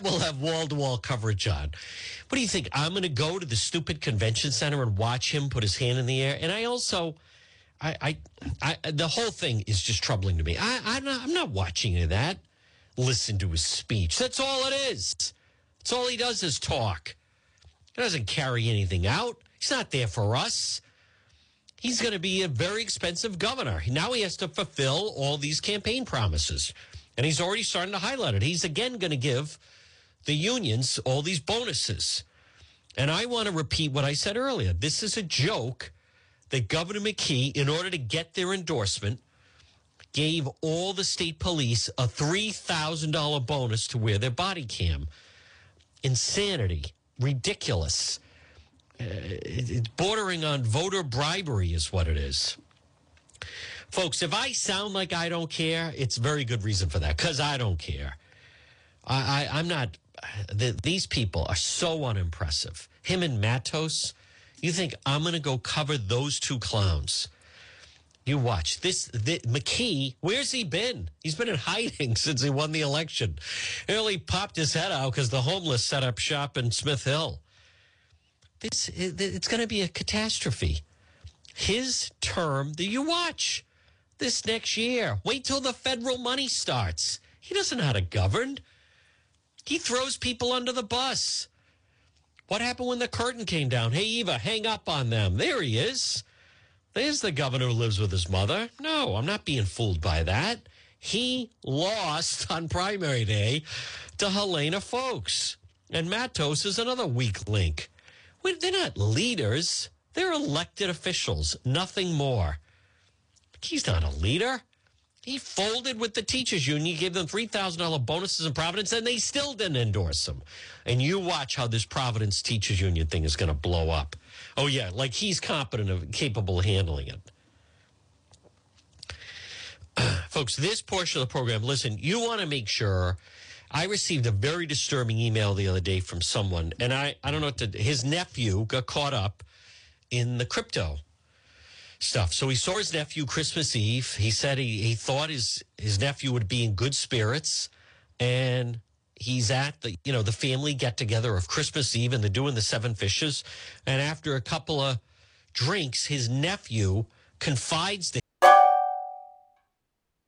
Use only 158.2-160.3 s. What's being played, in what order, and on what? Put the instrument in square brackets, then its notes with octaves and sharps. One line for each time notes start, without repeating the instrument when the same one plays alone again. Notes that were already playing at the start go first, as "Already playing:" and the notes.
[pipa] C#5 D5 F#5 G5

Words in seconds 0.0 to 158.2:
will have wall to wall coverage on. What do you think? I'm going to go to the stupid convention center and watch him put his hand in the air. And I also, I, I, I the whole thing is just troubling to me. I, I'm not, I'm not watching any of that. Listen to his speech. That's all it is. That's all he does is talk. He doesn't carry anything out. He's not there for us. He's going to be a very expensive governor. Now he has to fulfill all these campaign promises. And he's already starting to highlight it. He's again going to give the unions all these bonuses. And I want to repeat what I said earlier. This is a joke that Governor McKee, in order to get their endorsement, gave all the state police a $3,000 bonus to wear their body cam. Insanity. Ridiculous. Uh, it's bordering on voter bribery, is what it is. Folks, if I sound like I don't care, it's very good reason for that because I don't care. I, I, am not, the, these people are so unimpressive. Him and Matos, you think I'm going to go cover those two clowns? You watch this. McKee, where's he been? He's been in hiding since he won the election. Early popped his head out because the homeless set up shop in Smith Hill. This it's going to be a catastrophe. His term, that you watch this next year. Wait till the federal money starts. He doesn't know how to govern. He throws people under the bus. What happened when the curtain came down? Hey, Eva, hang up on them. There he is. There's the governor who lives with his mother. No, I'm not being fooled by that. He lost on primary day to Helena Foulkes. And Matos is another weak link. They're not leaders, they're elected officials, nothing more. He's not a leader. He folded with the teachers union, gave them $3,000 bonuses in Providence, and they still didn't endorse him. And you watch how this Providence teachers union thing is going to blow up. Oh, yeah, like he's competent and capable of handling it. Folks, this portion of the program, listen, you want to make sure. I received a very disturbing email the other day from someone, and I, I don't know what to, his nephew got caught up in the crypto stuff. So he saw his nephew Christmas Eve. He said he, he thought his, his nephew would be in good spirits. And he's at the, you know, the family get together of Christmas Eve and they're doing the seven fishes. And after a couple of drinks, his nephew confides to